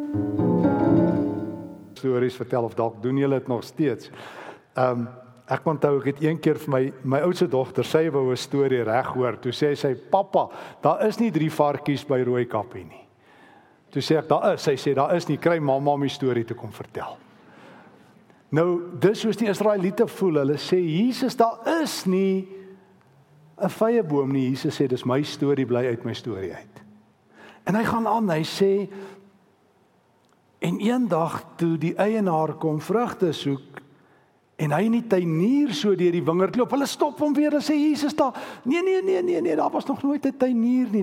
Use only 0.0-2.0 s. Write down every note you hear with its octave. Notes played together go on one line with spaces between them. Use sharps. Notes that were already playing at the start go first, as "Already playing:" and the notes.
Already playing: D4
G#2
F3 G#3 B3
G#2 C#4 D#4
D4 E4
F3 G#3 B3
D4
G#2